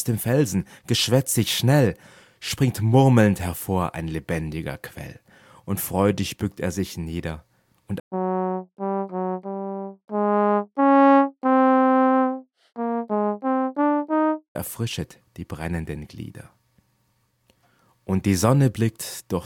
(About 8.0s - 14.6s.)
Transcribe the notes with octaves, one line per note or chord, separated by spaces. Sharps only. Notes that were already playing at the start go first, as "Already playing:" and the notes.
F#3
G3
F#3
G3
G#3
C#4
C4
A#3
G#3
C4
D4
D#4